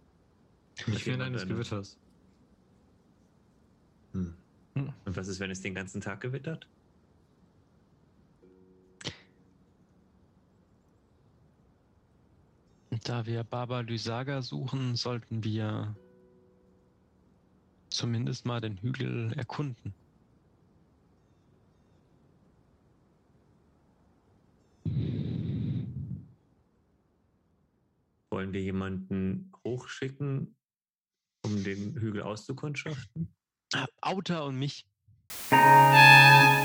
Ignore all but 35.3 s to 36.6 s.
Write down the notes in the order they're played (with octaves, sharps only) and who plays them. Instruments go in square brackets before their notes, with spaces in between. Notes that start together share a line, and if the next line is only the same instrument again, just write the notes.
[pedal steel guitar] C#3 D#4 A#5
[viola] G#5 A5